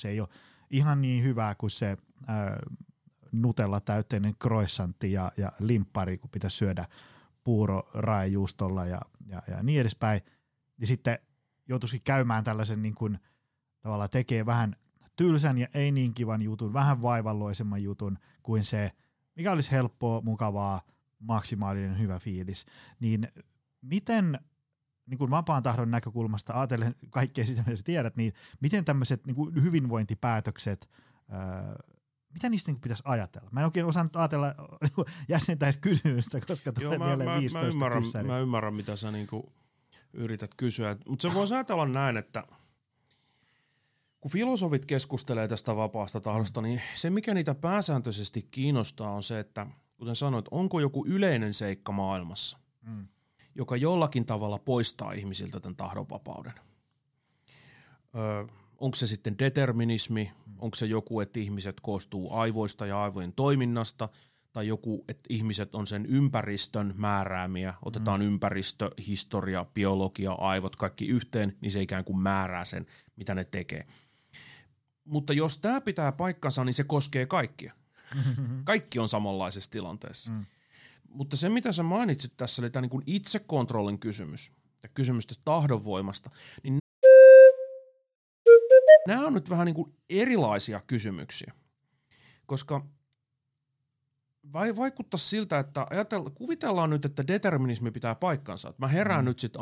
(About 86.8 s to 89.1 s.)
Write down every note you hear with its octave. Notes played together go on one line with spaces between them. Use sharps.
C5
A#4
C5
D#5